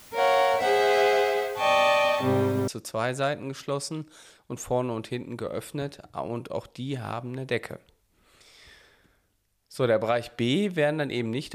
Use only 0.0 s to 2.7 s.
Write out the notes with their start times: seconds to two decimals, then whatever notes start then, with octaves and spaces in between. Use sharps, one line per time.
0.14 A#4 C#5 F5 F#5
0.59 G#4 C5 E5 F#5
1.57 D5 D#5 G5 A5 C#6
2.22 G#2 C3 G3